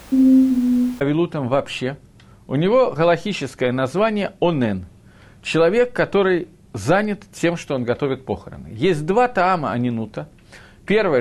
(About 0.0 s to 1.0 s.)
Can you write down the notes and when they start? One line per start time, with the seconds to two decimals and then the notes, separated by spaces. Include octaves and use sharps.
0.12 C4
0.50 B3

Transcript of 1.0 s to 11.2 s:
Авилутом вообще. У него галахическое название Онен. Человек, который занят тем, что он готовит похороны. Есть два таама Анинута. Первое,